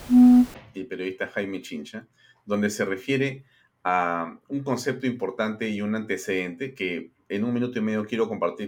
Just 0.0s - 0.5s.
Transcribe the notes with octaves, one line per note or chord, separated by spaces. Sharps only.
B3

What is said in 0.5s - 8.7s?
el periodista Jaime Chincha, donde se refiere a un concepto importante y un antecedente que en un minuto y medio quiero compartir